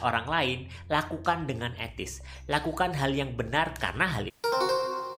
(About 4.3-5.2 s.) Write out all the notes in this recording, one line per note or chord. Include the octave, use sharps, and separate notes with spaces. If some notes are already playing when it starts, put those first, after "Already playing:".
A#4
C4
F#4
C5